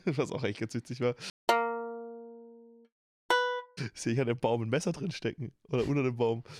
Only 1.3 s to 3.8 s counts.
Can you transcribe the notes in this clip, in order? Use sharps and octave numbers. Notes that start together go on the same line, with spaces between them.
A#3
B4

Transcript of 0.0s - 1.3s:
was auch echt ganz witzig war,